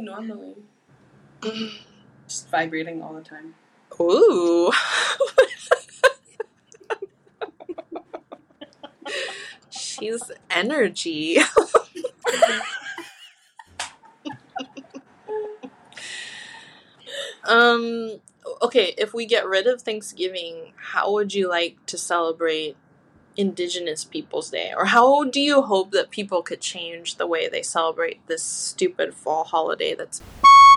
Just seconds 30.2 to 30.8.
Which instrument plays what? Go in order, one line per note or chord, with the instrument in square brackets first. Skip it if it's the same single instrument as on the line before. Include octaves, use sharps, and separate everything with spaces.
[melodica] C#6